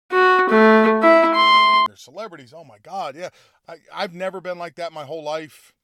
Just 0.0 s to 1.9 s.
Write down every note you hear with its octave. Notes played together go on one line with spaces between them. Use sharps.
F#4
A3
E4 E5
C6